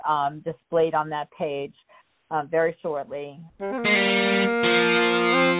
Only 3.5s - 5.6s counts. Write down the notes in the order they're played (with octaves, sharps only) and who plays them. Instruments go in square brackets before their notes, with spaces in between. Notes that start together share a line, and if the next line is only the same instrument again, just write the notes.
[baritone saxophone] G3
C4
A#3
[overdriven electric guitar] G#3
G3
F3
[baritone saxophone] C4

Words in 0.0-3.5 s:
um, displayed on that page uh, very shortly.